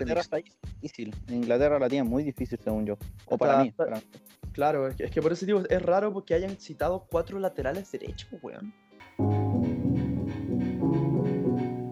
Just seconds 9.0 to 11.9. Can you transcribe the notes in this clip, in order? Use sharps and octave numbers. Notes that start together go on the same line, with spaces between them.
G#1 G#2 G#3 C#4 F#4
F#1 E2 B2 G#3
E1 E2 C#3 F#3 C#4
G#2 G#3 C#4
E2 B2 F#3
C#2 C#3 E3 C#4
B2 F#3 C#4 G#4 B4
B2 B3 F#4 B4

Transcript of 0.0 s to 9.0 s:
Inglaterra difícil. En Inglaterra la tiene muy difícil, según yo. O para, mí, Claro, es que, por ese tipo es raro porque hayan citado cuatro laterales derechos, weón.